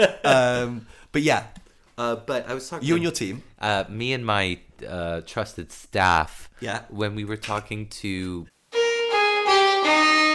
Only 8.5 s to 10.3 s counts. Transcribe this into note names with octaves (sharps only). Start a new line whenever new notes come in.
A#4
G#4
G4
D#4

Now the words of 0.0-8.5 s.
um, but yeah, Uh, but I was talking. you and your team. Uh, me and my uh, trusted staff. Yeah. When we were talking to